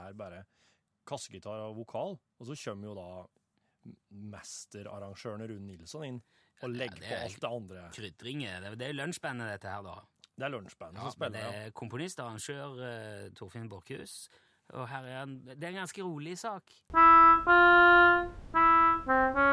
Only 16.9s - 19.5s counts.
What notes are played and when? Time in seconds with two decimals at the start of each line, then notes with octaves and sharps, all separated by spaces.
16.96 E4
17.48 F4
18.55 E4
19.08 C4
19.36 C#4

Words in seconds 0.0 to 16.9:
her bare kassegitar og vokal, og så kommer jo da mesterarrangøren Rune Nilsson inn og legger det på er- alt det andre. Krydringer. Det, det er jo lunsjbandet, dette her, da. Det er lunsjbandet Ja, som spiller, ja. er komponist arrangør eh, Torfinn Borchhus. Og her er en, det er en ganske rolig sak.